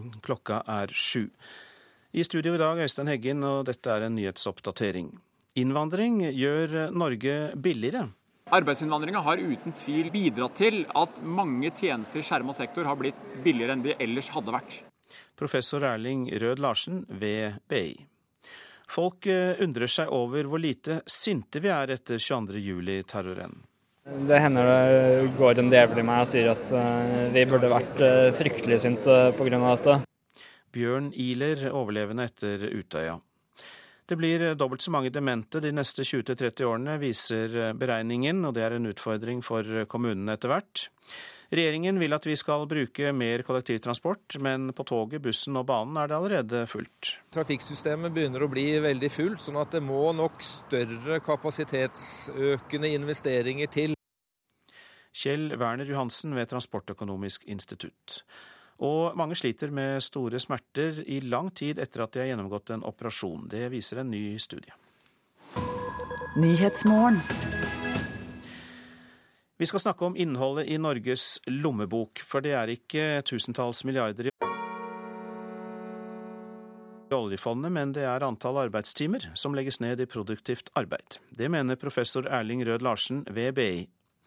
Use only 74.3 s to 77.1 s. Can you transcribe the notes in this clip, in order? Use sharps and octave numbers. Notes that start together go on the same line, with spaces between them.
F#3 A3 A#4 C#6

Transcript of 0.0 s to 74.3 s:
klokka er sju. I studio i dag Øystein Heggen, og dette er en nyhetsoppdatering. Innvandring gjør Norge billigere. Arbeidsinnvandringa har uten tvil bidratt til at mange tjenester i skjerma sektor har blitt billigere enn de ellers hadde vært. Professor Erling Rød Larsen ved BI. Folk eh, undrer seg over hvor lite sinte vi er etter 22.07-terroren. Det hender det går en djevel i meg og sier at eh, vi burde vært eh, fryktelig sinte pga. dette. Bjørn Ihler, overlevende etter Utøya. Det blir dobbelt så mange demente de neste 20-30 årene, viser beregningen, og det er en utfordring for kommunene etter hvert. Regjeringen vil at vi skal bruke mer kollektivtransport, men på toget, bussen og banen er det allerede fullt. Trafikksystemet begynner å bli veldig fullt, sånn at det må nok større kapasitetsøkende investeringer til. Kjell Werner Johansen ved Transportøkonomisk institutt. Og mange sliter med store smerter i lang tid etter at de har gjennomgått en operasjon. Det viser en ny studie. Vi skal snakke om innholdet i Norges lommebok, for det er ikke tusentalls milliarder i